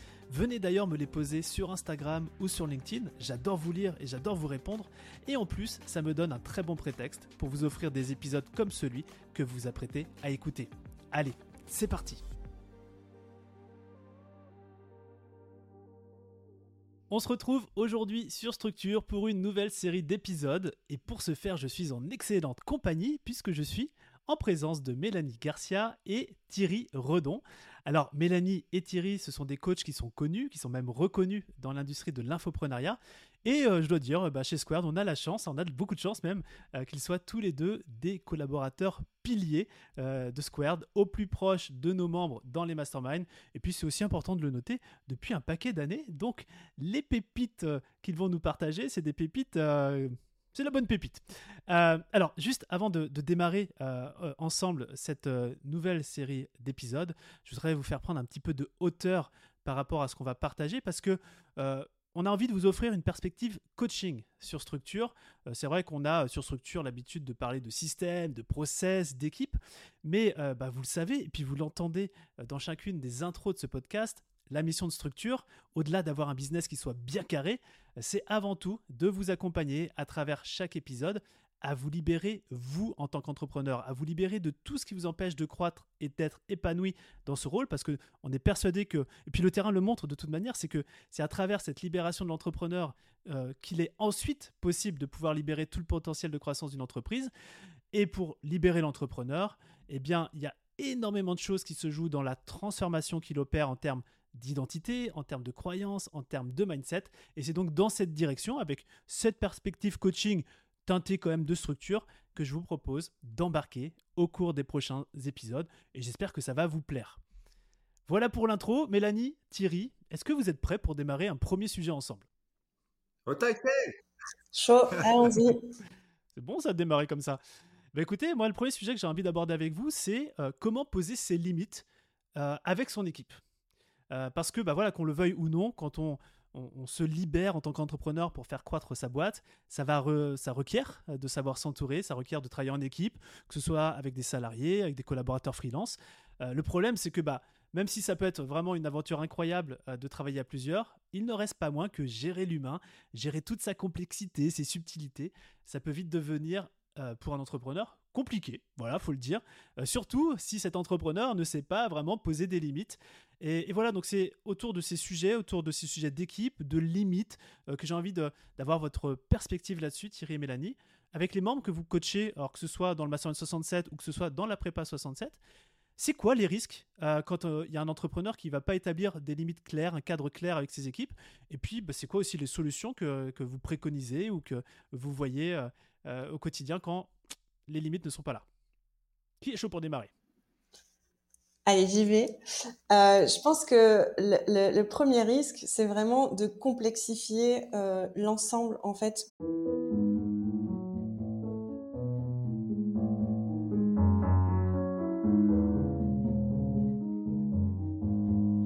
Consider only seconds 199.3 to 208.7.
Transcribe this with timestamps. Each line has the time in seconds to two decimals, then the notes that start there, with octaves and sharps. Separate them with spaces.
199.40 E3
199.66 B3
199.91 G#2
200.16 G#2
200.42 A2
200.66 F#3
200.93 A1
201.18 A1
201.43 A3
201.68 C#4
201.93 B2
202.18 B2
202.44 A2
202.69 G#3
202.95 A1
203.20 A1
203.45 D#3
203.71 G#3
203.97 F#2
204.22 F#2
204.47 F#3
204.73 C#4
204.98 E4
205.23 G#2
205.48 E2
205.74 C#3
205.99 E1
206.24 E1
206.50 C#3
206.75 G#3
207.00 D#4
207.25 C#2
207.52 F#2
207.77 D#3
208.01 G#1
208.28 G#1